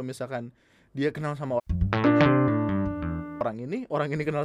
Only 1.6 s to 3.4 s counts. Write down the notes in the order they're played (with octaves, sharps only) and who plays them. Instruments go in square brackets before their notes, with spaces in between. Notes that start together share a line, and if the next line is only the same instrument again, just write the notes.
[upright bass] F2
G2
A2
[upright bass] A#2 [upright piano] D4
[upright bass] D3
C3
A2
G2
F2
E2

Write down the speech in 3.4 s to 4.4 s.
orang ini orang ini kenal